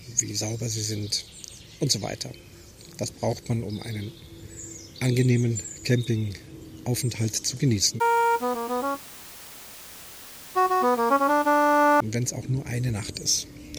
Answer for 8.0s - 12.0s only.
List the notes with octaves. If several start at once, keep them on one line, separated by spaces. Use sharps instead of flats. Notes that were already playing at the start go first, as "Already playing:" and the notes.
Already playing: A#4
B3
A#3
B3
C#4
F#4
F#4
B3
A#3
C#4
C#4
D4
D4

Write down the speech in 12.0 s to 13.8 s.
Und wenn es auch nur eine Nacht ist.